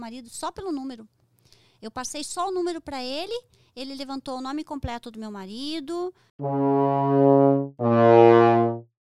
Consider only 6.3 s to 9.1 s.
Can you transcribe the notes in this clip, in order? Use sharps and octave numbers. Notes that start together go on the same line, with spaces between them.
C#3
A#2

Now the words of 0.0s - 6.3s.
marido, só pelo número. Eu passei só o número pra ele, ele levantou o nome completo do meu marido,